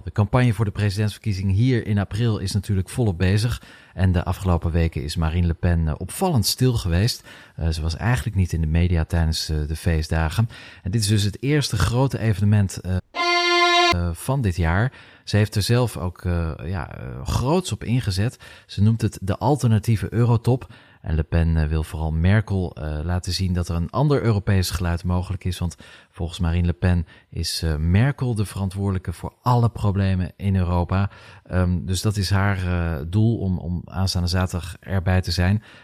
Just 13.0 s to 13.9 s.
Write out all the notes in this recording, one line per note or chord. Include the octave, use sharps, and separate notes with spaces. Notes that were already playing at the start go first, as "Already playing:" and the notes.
F4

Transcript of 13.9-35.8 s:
van dit jaar. Ze heeft er zelf ook ja, groots op ingezet. Ze noemt het de alternatieve Eurotop. En Le Pen eh, wil vooral Merkel uh, laten zien dat er een ander Europees geluid mogelijk is. Want volgens Marine Le Pen is uh, Merkel de verantwoordelijke voor alle problemen in Europa. Um, dus dat is haar doel om, om aanstaande zaterdag erbij te zijn.